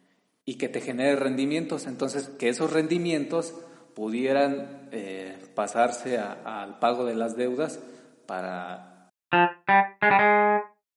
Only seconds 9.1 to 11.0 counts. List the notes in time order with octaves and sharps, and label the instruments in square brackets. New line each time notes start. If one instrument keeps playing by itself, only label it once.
[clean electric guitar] F3
G3
G#3
G3
G#3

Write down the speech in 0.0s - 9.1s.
y que te genere rendimientos. Entonces, que esos rendimientos pudieran eh, pasarse al pago de las deudas para,